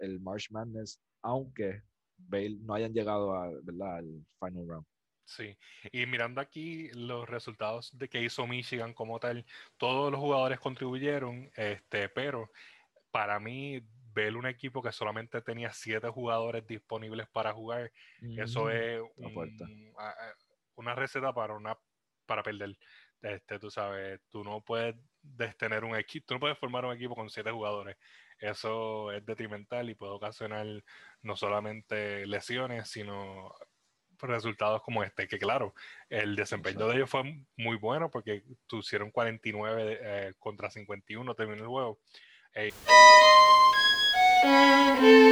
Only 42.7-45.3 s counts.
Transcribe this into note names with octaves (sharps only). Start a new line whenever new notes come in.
D#5 B5
C6
G#6
F#5
C#4 B5
C4 A4